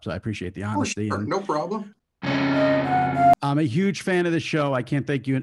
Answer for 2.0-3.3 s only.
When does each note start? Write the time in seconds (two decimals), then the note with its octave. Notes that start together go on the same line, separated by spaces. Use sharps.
2.23 F2 C#3 G#3 C#4
2.54 D#5
2.84 F#5
3.14 F5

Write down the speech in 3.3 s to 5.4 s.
I'm a huge fan of the show. I can't thank you.